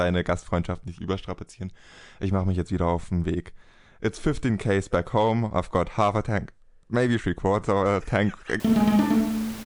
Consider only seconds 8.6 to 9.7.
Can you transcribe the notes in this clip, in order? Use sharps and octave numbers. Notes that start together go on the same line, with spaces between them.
A3
G#3
G#3
D4
A3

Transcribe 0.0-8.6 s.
deine Gastfreundschaft nicht überstrapazieren. Ich mache mich jetzt wieder auf den Weg. It's 15 Ks back home. I've got half a tank, maybe three quarters of a tank